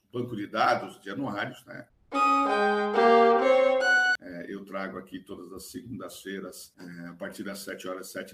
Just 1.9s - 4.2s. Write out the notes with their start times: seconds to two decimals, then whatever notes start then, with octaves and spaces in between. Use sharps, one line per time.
2.12 C#4 D#6
2.47 G#3 G5
2.93 A#3 G4
3.38 C4 C#5
3.81 F#5 F#6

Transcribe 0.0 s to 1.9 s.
banco de dados de anuários. Né?